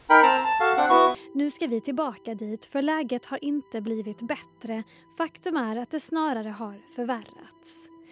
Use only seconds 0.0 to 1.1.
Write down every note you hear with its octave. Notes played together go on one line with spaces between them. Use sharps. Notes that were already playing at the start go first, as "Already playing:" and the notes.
D#4 A#4 G5 B5
C4 A5 A#5
A5
F#4 A4 F5 A5
C4 D4 F#5
B3 E4 F#4 C#6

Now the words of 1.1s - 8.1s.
Nu ska vi tillbaka dit för läget har inte blivit bättre. Faktum är att det snarare har förvärrats.